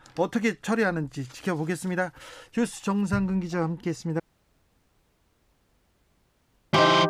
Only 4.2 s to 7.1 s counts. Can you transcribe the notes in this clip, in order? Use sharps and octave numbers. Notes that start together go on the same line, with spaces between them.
E3 D#4 G4 C5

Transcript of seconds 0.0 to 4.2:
어떻게 처리하는지 지켜보겠습니다. 휴스 정상근 기자와 함께 했습니다.